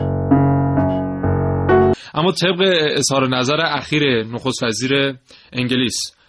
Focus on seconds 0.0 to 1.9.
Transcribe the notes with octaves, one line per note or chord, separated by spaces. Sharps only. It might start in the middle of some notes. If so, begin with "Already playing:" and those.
Already playing: F#1
C#3
F#2
F#1
A3 F#4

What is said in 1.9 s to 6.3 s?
اما طبق اظهار نظر اخیر نخست وزیر انگلیس